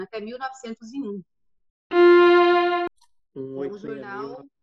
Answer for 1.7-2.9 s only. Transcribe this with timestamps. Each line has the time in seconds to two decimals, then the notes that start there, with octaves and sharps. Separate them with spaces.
1.93 F4